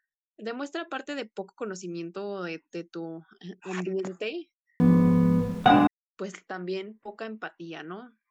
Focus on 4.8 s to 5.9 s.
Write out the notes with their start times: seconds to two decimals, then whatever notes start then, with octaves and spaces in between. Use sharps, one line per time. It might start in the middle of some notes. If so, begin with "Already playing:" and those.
Already playing: G#2 F3 G#3 B3 D4
5.66 B2 G#3 D4 F#5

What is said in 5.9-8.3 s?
pues también poca empatía, ¿no?